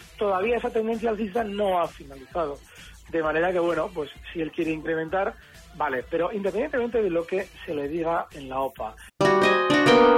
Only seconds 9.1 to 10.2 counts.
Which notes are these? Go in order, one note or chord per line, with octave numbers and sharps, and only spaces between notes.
G3 F#4
C5 D#5 G#5
D4 F#4
A#3 B3 G5 C6